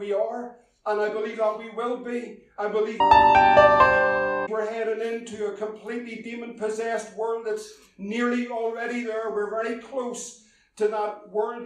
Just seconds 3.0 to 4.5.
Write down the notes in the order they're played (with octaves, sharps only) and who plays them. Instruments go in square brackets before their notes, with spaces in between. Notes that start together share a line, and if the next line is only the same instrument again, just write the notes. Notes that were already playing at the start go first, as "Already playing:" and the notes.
Already playing: [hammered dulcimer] G3 D4 F#4 [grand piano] A#5
[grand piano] A5
G5
D5
C5